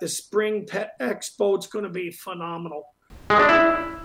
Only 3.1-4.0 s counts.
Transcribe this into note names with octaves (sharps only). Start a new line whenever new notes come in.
G#3
D4
E4